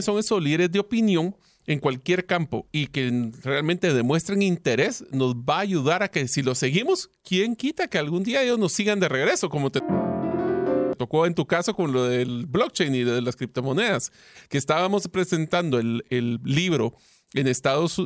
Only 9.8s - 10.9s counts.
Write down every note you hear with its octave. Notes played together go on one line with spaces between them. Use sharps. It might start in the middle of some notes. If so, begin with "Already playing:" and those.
Already playing: D#4 F4
F#1 F2 C3 F3 A3
E4
F4
F#4
F4 G4
C4 D4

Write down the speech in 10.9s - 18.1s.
tocó en tu caso con lo del blockchain y de las criptomonedas, que estábamos presentando el, el libro en Estados